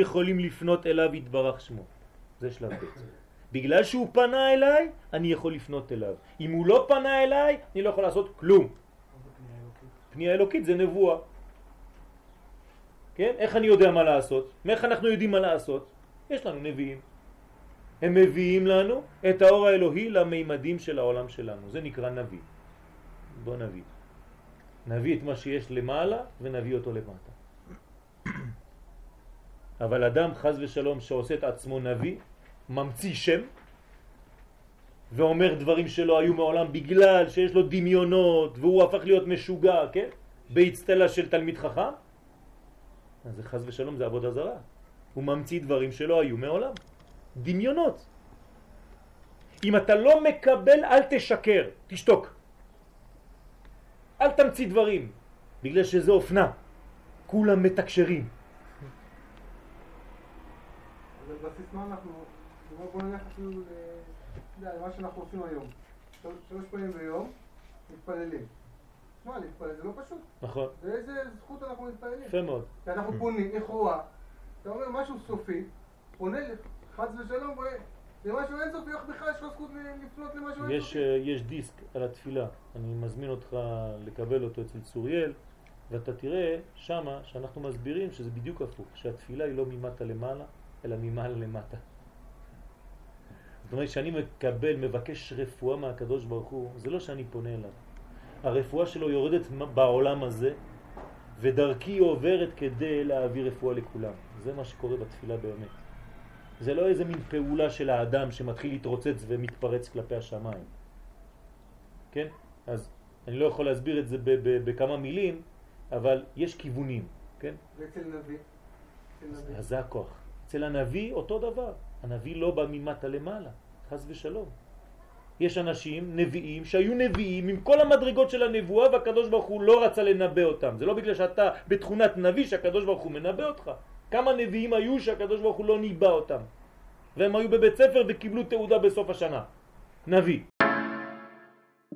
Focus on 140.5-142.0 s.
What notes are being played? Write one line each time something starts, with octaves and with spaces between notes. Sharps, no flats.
C#3 A3 E4 F4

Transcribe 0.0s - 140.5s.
יכולים לפנות אליו יתברך שמו. זה שלב ב'. בגלל שהוא פנה אליי, אני יכול לפנות אליו. אם הוא לא פנה אליי, אני לא יכול לעשות כלום. פנייה אלוקית זה נבואה. כן? איך אני יודע מה לעשות? מאיך אנחנו יודעים מה לעשות? יש לנו נביאים. הם מביאים לנו את האור האלוהי למימדים של העולם שלנו. זה נקרא נביא. בוא נביא. נביא את מה שיש למעלה ונביא אותו למטה. אבל אדם חז ושלום שעושה את עצמו נביא, ממציא שם ואומר דברים שלא היו מעולם בגלל שיש לו דמיונות והוא הפך להיות משוגע, כן? בהצטלה של תלמיד חכם, אז זה חז ושלום זה עבודה זרה. הוא ממציא דברים שלא היו מעולם. דמיונות. אם אתה לא מקבל, אל תשקר, תשתוק. אל תמציא דברים, בגלל שזה אופנה. כולם מתקשרים. אז בסיסמה אנחנו, בוא בוא נלך אפילו למה שאנחנו עושים היום. של- שלוש פעמים ביום, מתפללים. תשמע, להתפלל זה לא פשוט. נכון, באיזה זכות אנחנו מתפללים? יפה מאוד. כי אנחנו פונים, לכאורה, אתה אומר משהו סופי, פונה חס ושלום, ו- למשהו אינסופי, איך בכלל יש לו זכות לפנות למשהו יש, אינסופי? אה, יש דיסק על התפילה, אני מזמין אותך לקבל אותו אצל צוריאל, ואתה תראה שמה שאנחנו מסבירים שזה בדיוק הפוך, שהתפילה היא לא ממטה למעלה, אלא ממעלה למטה. זאת אומרת, שאני מקבל, מבקש רפואה מהקדוש ברוך הוא, זה לא שאני פונה אליו. הרפואה שלו יורדת בעולם הזה, ודרכי עוברת כדי להעביר רפואה לכולם. זה מה שקורה בתפילה באמת. זה לא איזה מין פעולה של האדם שמתחיל להתרוצץ ומתפרץ כלפי השמיים. כן? אז אני לא יכול להסביר את זה בכמה מילים, אבל יש כיוונים, כן? ואצל נביא? אצל נביא. אז זה הכוח. אצל הנביא אותו דבר. הנביא לא בא ממטה למעלה, חס ושלום. יש אנשים, נביאים, שהיו נביאים עם כל המדרגות של הנבואה והקדוש ברוך הוא לא רצה לנבא אותם. זה לא בגלל שאתה בתכונת נביא שהקדוש ברוך הוא מנבא אותך. כמה נביאים היו שהקדוש ברוך הוא לא ניבא אותם. והם היו בבית ספר וקיבלו תעודה בסוף השנה. נביא,